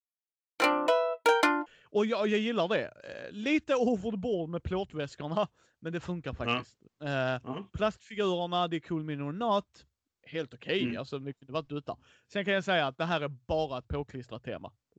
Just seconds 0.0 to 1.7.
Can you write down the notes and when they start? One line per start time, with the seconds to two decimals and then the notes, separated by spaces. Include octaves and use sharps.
0.60 F3 C4 D4
0.88 B4 E5
1.26 A#4 G5
1.43 D4 F4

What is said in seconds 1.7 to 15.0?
och jag, jag gillar det. Eh, Lite over the board med plåtväskorna, men det funkar faktiskt. Eh, Ja. plastfigurerna, det är cool min or not. Helt okej, Mm. alltså det kunde varit utan. Sen kan jag säga att det här är bara ett påklistrat tema.